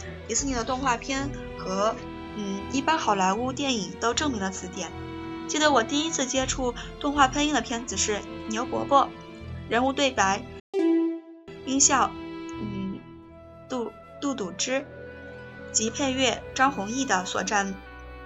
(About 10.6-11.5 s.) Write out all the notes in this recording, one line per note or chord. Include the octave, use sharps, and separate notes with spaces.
G4
E4